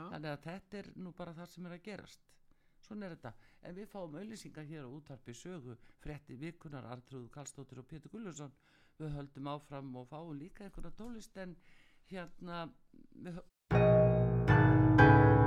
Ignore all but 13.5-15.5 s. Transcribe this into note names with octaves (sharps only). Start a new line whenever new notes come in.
A#1 B2 D#5
G#1 B2 A5 F#6
C#2 A2 C#4 B4 G#5 G6